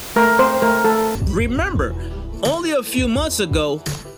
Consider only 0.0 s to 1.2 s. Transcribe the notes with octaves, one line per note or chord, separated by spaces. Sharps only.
A3 A#4
C4 C5
A3 A#4
A3 A4